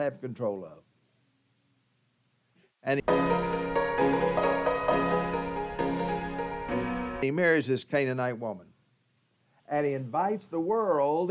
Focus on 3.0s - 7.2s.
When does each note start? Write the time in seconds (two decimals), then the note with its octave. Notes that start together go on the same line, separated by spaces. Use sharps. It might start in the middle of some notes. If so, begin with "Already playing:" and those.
3.08 C#3 F3 G#3 B4 D#5
3.30 A#4
3.53 A#4
3.76 A#4 C#5
3.98 C#3 F3 G#3 G#4 B4
4.13 A#4
4.20 G#4 B4
4.37 D#5
4.43 A#4 C#5
4.66 B4 D#5
4.88 C#3 F3 G#3 B4 D#5
5.11 G#4 B4
5.33 A#4
5.56 G#4
5.78 C#3 F3 G#3 A#4
5.99 A#4
6.09 G#4
6.39 A#4
6.69 A#2 F#3 B3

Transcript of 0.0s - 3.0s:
have control of. And